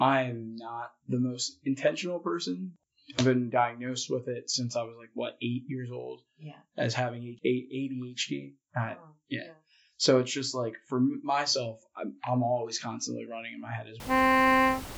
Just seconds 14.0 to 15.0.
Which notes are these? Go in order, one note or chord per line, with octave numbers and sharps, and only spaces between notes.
C4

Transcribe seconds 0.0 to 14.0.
I am not the most intentional person. I've been diagnosed with it since I was like, what, eight years old Yeah. as having ADHD. Uh, Oh, yeah. So it's just like for myself, I'm, I'm always constantly running in my head as